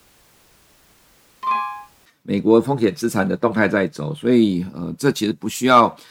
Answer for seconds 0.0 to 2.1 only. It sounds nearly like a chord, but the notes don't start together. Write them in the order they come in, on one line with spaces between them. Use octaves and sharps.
C6 D6 G#5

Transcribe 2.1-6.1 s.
美国风险资产的动态在走，所以呃，这其实不需要